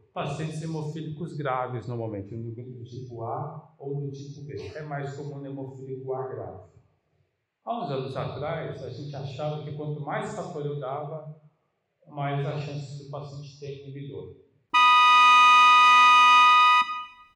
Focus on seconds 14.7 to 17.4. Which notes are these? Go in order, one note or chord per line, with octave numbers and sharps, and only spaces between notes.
B5 D#6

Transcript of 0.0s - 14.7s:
Pacientes hemofílicos graves, normalmente, no do tipo A ou do tipo B. É mais comum hemofílico A grave. Há uns anos atrás, a gente achava que quanto mais eu dava, mais a chance do paciente ter inibidor.